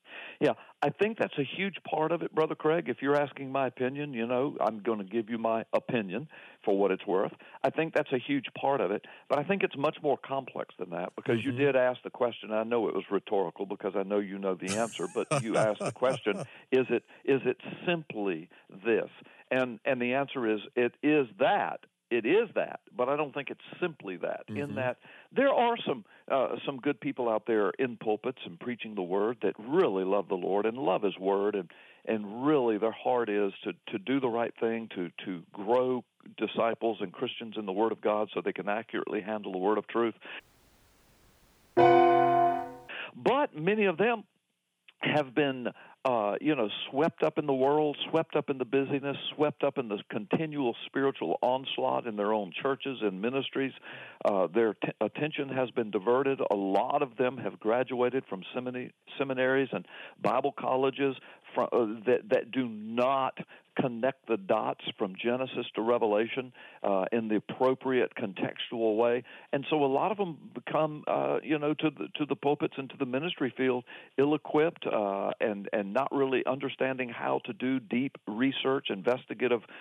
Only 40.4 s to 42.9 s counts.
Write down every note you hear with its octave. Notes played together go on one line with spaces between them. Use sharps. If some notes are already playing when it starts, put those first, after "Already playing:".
C3 F4 B4 F#5